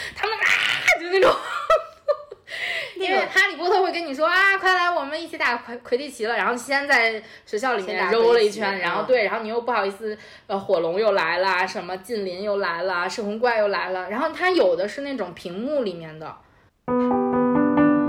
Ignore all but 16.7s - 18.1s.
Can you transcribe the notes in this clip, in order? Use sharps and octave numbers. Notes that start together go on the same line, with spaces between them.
B3
G4
B3
D4
D4